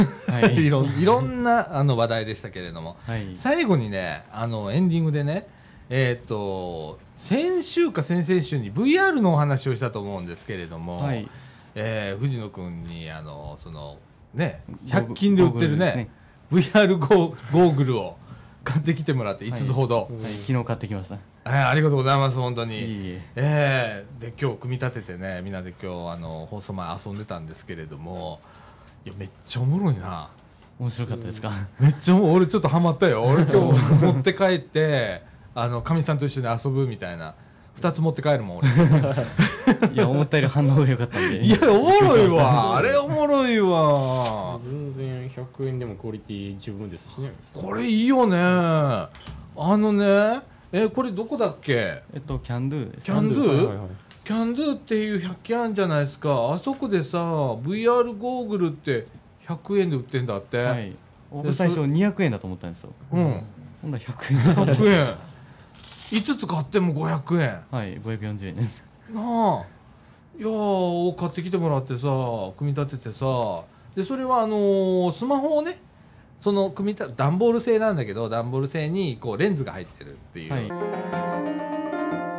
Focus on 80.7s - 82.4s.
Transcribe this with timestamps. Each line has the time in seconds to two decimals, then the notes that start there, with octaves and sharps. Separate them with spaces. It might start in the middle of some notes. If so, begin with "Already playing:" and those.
Already playing: F3 F4
80.80 G#3 G#4
80.93 F#3 F#4
81.13 F3 F4
81.32 D4
81.46 D#4
81.59 D4
81.72 D#4
81.86 D4
81.92 F4
81.98 D#4
82.11 F3 F4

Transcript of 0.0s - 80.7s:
はい。いろん、いろんなあの話題でしたけれども、はい。最後にね、あの、エンディングでね、えーっと、先週か先々週に VR のお話をしたと思うんですけれども、はい。えー藤野君に、あの、その、ね100均で売ってるね VR ゴーゴーグルを 買ってきてもらって5つほど、はい、昨日買ってきましたえーありがとうございます本当に。いえいえ。ええで今日組み立ててねみんなで今日あの放送前遊んでたんですけれどもいやめっちゃおもろいな。面白かったですか、めっちゃ俺ちょっとハマったよ。俺今日持って帰ってあのかみさんと一緒に遊ぶみたいな。2つ持って帰るもん俺。いや思ったより反応が良かったんで。いやおもろいわ。あれおもろいわ。全然100円でもクオリティ十分ですしね。これいいよね。あのねえこれどこだっけ？えっとキャンドゥ。キャンドゥ？はいはいはい。キャンドゥっていう100均あるんじゃないですか。あそこでさ VR ゴーグルって 100円で売ってんだって、はい。僕最初200円だと思ったんですよ。うん。ほんなら100円。100円。5つ買っても500円。はい540円です。なあ。いやー買ってきてもらってさ組み立ててさ。でそれはあのースマホをねその組み立て段ボール製なんだけど段ボール製にこうレンズが入ってるってはい。